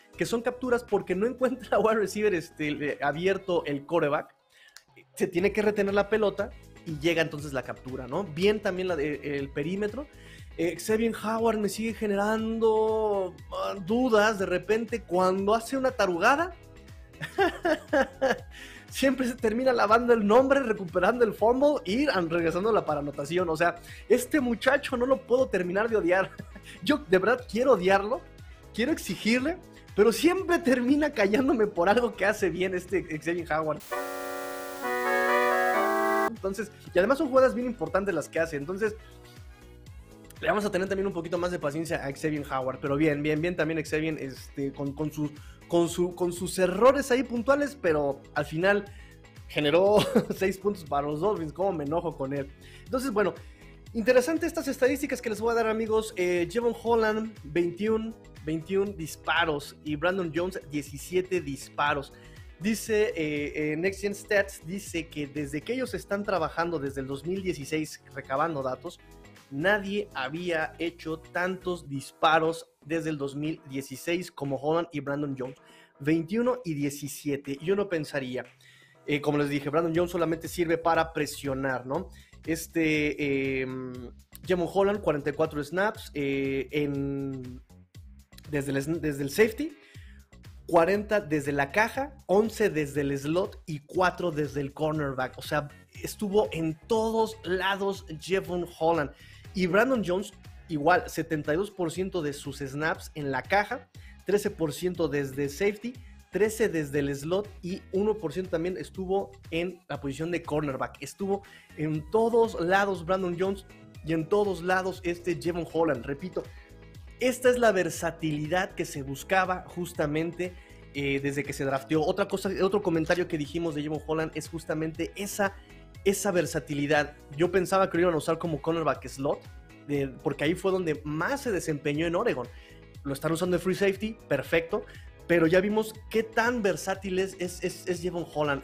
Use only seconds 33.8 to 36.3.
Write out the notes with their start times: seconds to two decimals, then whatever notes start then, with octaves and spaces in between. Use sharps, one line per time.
33.91 C#4 F#4 B4 D5
34.82 B3 F#4 B4
35.05 A4 C#5
35.28 B4 D5
35.41 D5
35.50 C#5 E5
35.66 E5
35.73 A3 E4 G4 D5 F#5